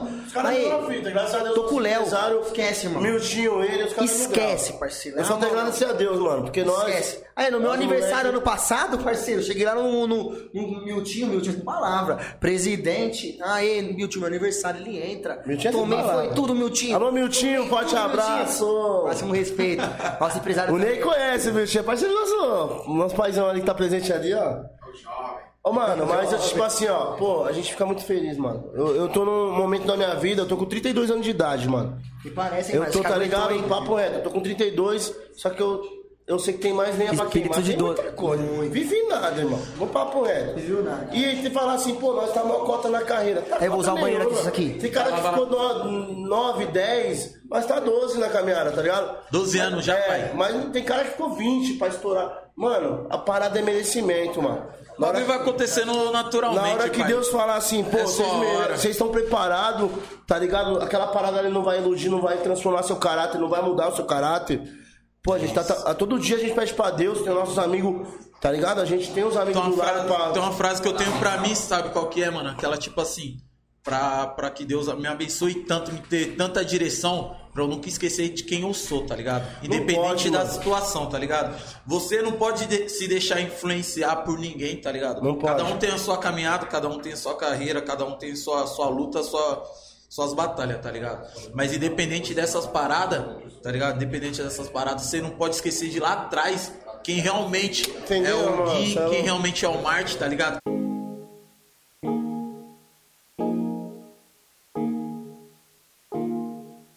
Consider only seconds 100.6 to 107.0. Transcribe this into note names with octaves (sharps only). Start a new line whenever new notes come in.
D#3 G#3 C4 G#4
D#3 A#3 G#4
F3 A#3 D#4 G#4
D#3 A#3 G#4
D#3 A#3 F4 G#4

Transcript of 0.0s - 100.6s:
Os caras Aí, uma fita, graças a Deus. tô com o Léo. Esquece, irmão. Miltinho, ele, os caras Esquece, parceiro. Eu só tenho agradecer a Deus, mano, porque nós. Esquece. Aí, no meu aniversário ano passado, parceiro, cheguei lá no, no, no Miltinho, Miltinho palavra. Presidente, aí, Miltinho, meu aniversário, ele entra. Miltinho é Tomei, foi tudo, Miltinho. Alô, Miltinho, forte abraço. Miltinho. Máximo respeito. Nosso empresário O Ney conhece, Miltinho. É parceiro do nosso, nosso paizão ali que tá presente ali, ó. Ô, mano, mas eu, tipo assim, ó, pô, a gente fica muito feliz, mano. Eu, eu tô num momento da minha vida, eu tô com 32 anos de idade, mano. Me parece, hein, Eu mas tô, que tá ligado? hein? Papo reto, eu tô com 32, só que eu, eu sei que tem mais lenha pra queimar. de Tem dor. muita coisa. Vivi nada, irmão. No papo reto. Viu nada. E aí você falar assim, pô, nós tá uma cota na carreira. Tá Eu vou usar o banheiro aqui, isso aqui. Tem cara que ficou 9, 10, mas tá 12 na caminhada, tá ligado? 12 anos já, é, pai. Mas tem cara que ficou 20 pra estourar. Mano, a parada é merecimento, mano. Na hora, vai acontecendo naturalmente, na hora que pai. Deus falar assim, pô, É vocês a vocês estão preparados, tá ligado? Aquela parada ali não vai iludir, não vai transformar seu caráter, não vai mudar o seu caráter. Pô, a gente tá, tá- todo dia a gente pede pra Deus, tem nossos amigos, tá ligado? A gente tem os amigos Tem do lado frase, pra. tem uma frase que eu tenho pra mim, sabe qual que é, mano? Aquela tipo assim, pra, pra que Deus me abençoe tanto, me ter tanta direção, pra eu nunca esquecer de quem eu sou, tá ligado? Independente pode, da mano. situação, tá ligado? Você não pode de- se deixar influenciar por ninguém, tá ligado? Não Cada pode. um tem a sua caminhada, cada um tem a sua carreira, cada um tem sua, sua luta, sua, suas batalhas, tá ligado? Mas independente dessas paradas, tá ligado? Independente dessas paradas, você não pode esquecer de lá atrás quem realmente Entendeu, é o? Gui, é quem realmente é o Marte, tá ligado?